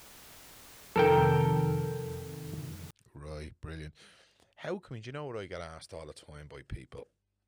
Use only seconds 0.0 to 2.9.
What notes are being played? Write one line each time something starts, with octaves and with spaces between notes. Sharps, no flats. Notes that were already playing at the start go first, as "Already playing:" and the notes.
F2 C3 D#3 A4 A#4 G5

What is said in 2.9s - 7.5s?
Right, brilliant. How come Do you know what I get asked all the time by people?